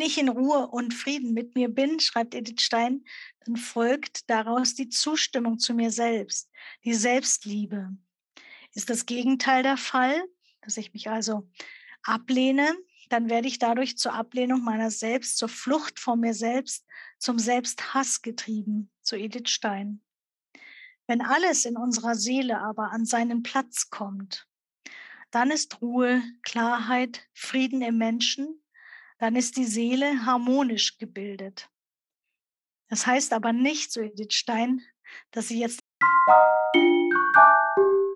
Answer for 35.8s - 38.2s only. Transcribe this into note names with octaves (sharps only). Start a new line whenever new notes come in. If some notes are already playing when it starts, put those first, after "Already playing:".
C6 F6 B6
D#5 F#5 A#5 D#6 F6
D4 F4 C#7 G7
C#6 F#6 G6
E5 G#5 A5 D6 F#6 G6
G4